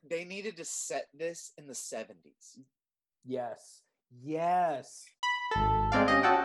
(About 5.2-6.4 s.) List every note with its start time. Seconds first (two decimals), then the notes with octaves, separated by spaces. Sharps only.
5.23 B5
5.51 G#1 A4
5.92 G#3 C4 D5 F5
6.08 C#4 G4 D#5
6.23 C#4 F#4 A4 F#5 G5